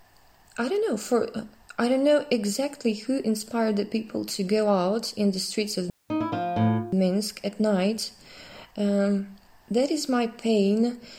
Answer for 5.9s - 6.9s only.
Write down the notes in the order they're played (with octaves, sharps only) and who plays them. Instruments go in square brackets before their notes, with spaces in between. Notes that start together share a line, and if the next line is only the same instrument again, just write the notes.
[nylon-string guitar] D#4
E4
F3 F4
A2